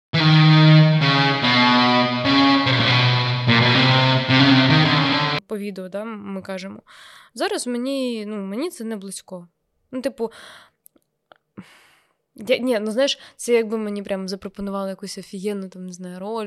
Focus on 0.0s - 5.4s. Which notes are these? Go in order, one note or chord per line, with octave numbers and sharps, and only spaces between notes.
E3
D#3
C#3
B2
C#3
C3
B2
A#2
B2
A#2
B2
C3
C3
C#3
C3
D#3
D3
C#3
D3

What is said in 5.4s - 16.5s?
по відео, да, ми кажемо. Зараз мені ну, мені це не близько. Ну, типу. Я, Ні, ну знаєш, це якби мені прям запропонували якусь офігенну там, не знаю, роль,